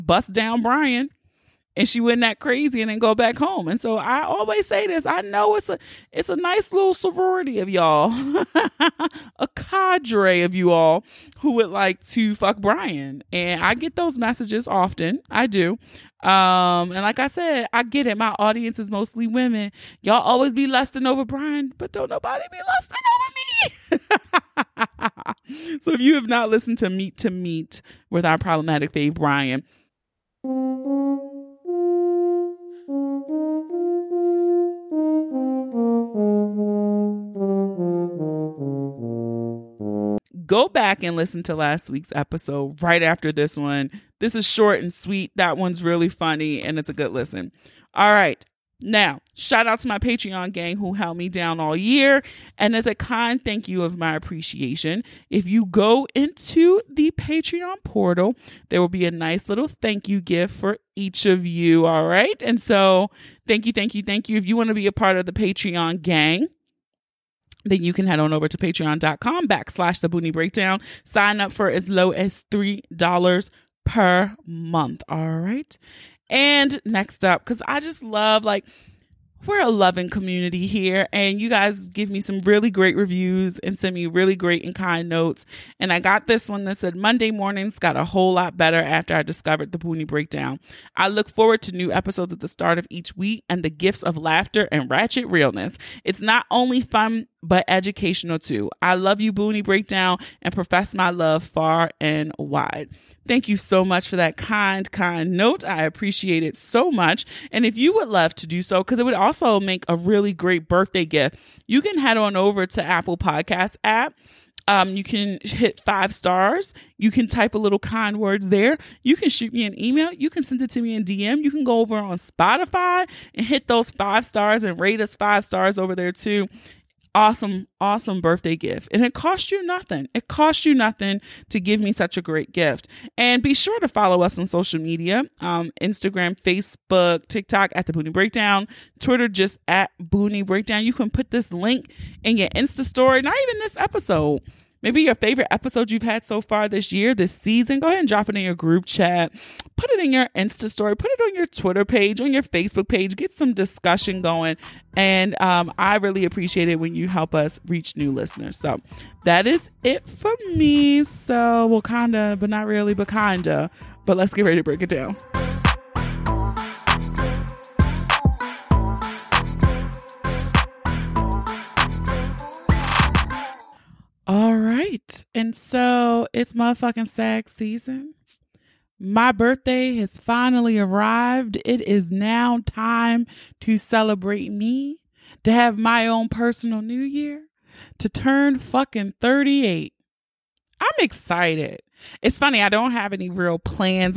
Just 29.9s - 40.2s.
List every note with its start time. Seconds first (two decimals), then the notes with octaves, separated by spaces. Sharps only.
30.45 C4
30.85 C#4
31.67 F4
32.89 C#4
33.30 D#4
33.70 F4
34.11 F4
34.92 D#4
35.32 C4
35.73 A#3
36.15 G#3
36.55 G#3
37.36 G3
37.77 F3
38.17 D#3
38.58 C#3
38.98 A#2
39.80 G#2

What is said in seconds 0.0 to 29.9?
bust down Brian and she went that crazy and then go back home. And so I always say this. I know it's a it's a nice little sorority of y'all, a cadre of you all who would like to fuck Brian. And I get those messages often. I do. Um, and like I said, I get it. My audience is mostly women. Y'all always be lusting over Brian, but don't nobody be lusting over me. so if you have not listened to Meet to Meet with our problematic fave Brian,